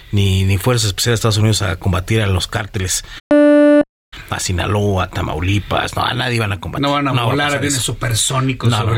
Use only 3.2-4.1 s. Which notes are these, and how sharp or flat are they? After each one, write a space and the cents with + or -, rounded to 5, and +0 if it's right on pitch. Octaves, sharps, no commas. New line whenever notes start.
D4 +0 D5 +0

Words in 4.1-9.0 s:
a Sinaloa, a Tamaulipas, no, a nadie van a combatir. No van a volar aviones supersónicos